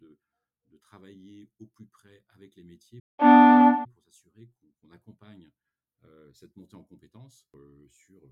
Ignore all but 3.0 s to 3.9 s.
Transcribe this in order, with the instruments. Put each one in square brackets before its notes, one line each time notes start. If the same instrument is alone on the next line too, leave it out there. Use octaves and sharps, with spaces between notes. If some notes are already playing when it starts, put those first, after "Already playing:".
[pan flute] B3 [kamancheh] D4